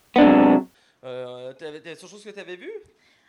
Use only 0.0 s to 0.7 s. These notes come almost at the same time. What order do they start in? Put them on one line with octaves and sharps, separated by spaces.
B3 D4 G#3 C3 F#3